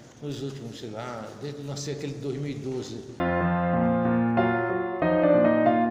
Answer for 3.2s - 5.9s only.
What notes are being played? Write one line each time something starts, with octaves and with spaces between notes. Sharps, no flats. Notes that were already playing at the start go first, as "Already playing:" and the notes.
Already playing: F2 F4 F5
F3
A#2
A#2
F#3 F4 F5
F#3
F3 D#4 D#5
D4 D5
A#2
D#4 D#5
A#2 F4 F5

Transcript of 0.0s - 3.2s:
nos últimos, sei lá, desde lancei aquele 2012,